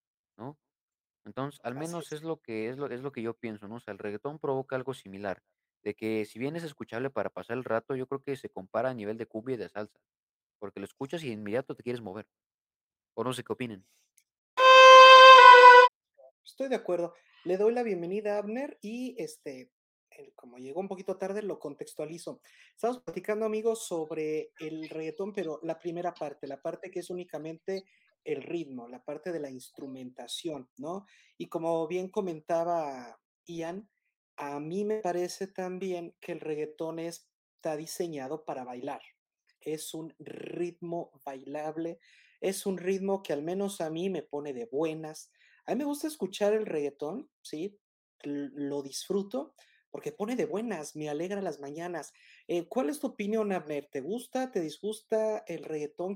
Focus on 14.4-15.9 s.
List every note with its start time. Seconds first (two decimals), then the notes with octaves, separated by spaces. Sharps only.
14.61 C5
15.38 B4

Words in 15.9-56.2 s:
Estoy de acuerdo. Le doy la bienvenida a Abner y, este, como llegó un poquito tarde, lo contextualizo. Estamos platicando, amigos, sobre el reguetón, pero la primera parte, la parte que es únicamente el ritmo, la parte de la instrumentación, ¿no? Y como bien comentaba Ian, a mí me parece también que el reguetón está diseñado para bailar. Es un ritmo bailable, es un ritmo que al menos a mí me pone de buenas. A mí me gusta escuchar el reguetón, ¿sí? Lo disfruto porque pone de buenas, me alegra las mañanas. Eh, ¿cuál es tu opinión, Abner? ¿Te gusta, te disgusta el reguetón?